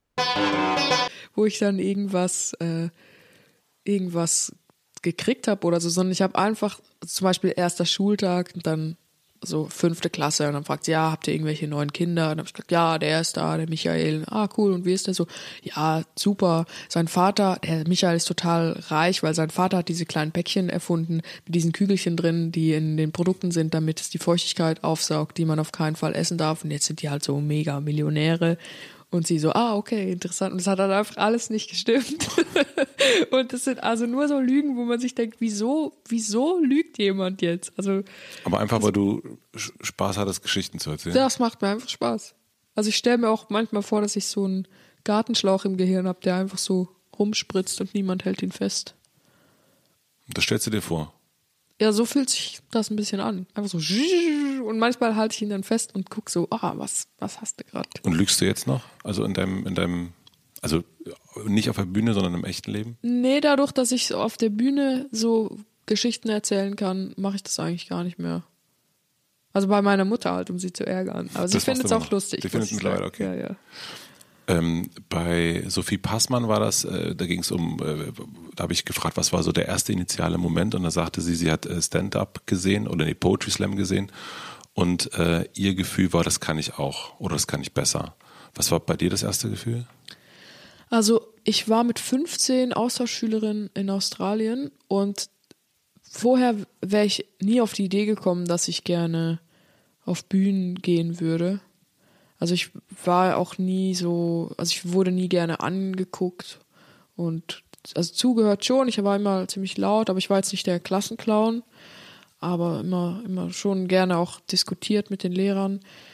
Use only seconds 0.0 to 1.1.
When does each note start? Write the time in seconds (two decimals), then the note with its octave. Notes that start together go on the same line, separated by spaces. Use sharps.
0.18 B3
0.36 G2
0.52 F#2
0.77 C#4
0.90 B3